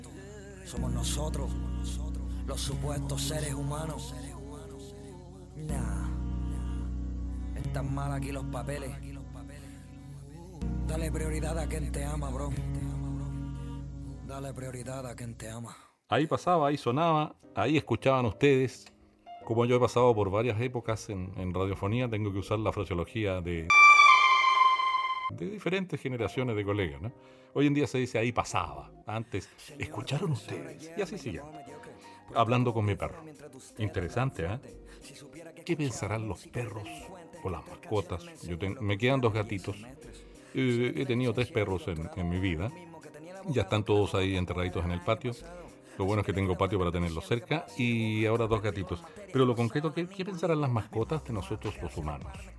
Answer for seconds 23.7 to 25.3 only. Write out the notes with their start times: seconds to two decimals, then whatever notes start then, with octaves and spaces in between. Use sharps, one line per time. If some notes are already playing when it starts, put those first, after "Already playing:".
Already playing: D6
24.08 C6
24.58 C6